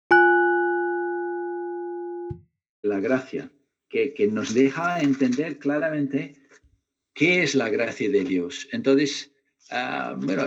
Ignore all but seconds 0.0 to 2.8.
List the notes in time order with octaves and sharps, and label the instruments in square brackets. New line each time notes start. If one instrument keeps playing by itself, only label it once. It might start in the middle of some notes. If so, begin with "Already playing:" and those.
[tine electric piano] F4 G#5 F#6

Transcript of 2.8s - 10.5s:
la gracia, que, que nos deja entender claramente qué es la gracia de Dios. Entonces, uh, bueno,